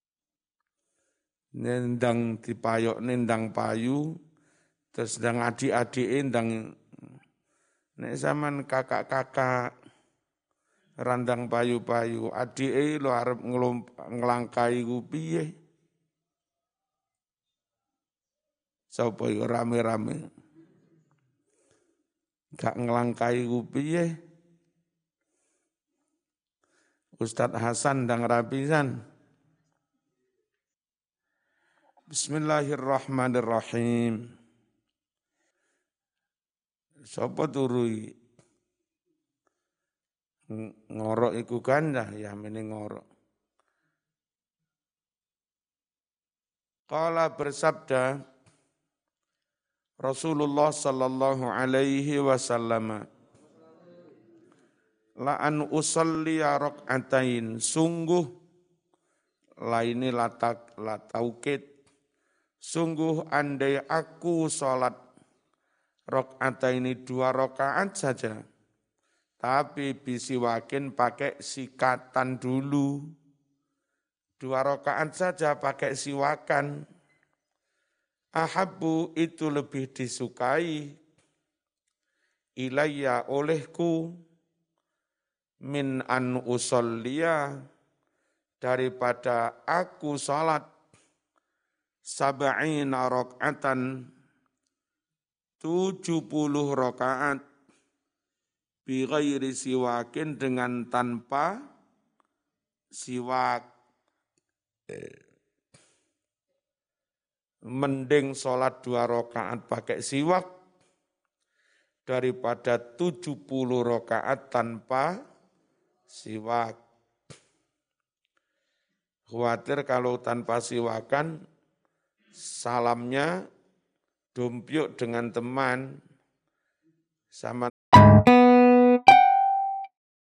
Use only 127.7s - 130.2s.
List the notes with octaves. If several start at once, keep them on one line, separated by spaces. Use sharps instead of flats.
D2 G#2 B5
B3
F#5 G5